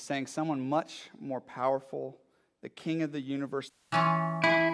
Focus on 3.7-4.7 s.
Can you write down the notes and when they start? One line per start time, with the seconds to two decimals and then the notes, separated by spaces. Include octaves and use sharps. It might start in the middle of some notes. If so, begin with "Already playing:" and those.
3.92 E3 C#4 F4
4.44 E4 G#4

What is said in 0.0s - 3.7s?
saying someone much more powerful, the king of the universe,